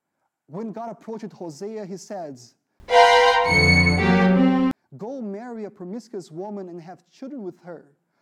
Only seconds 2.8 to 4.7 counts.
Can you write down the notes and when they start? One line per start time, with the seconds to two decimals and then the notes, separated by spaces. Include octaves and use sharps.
2.91 B4 F5 G5 A#5 C6
3.48 F2 D3 C#7
3.99 F#3 A#3 G4
4.33 C4